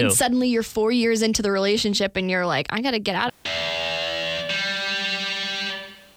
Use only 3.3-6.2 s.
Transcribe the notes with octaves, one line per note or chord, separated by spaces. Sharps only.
E2
G3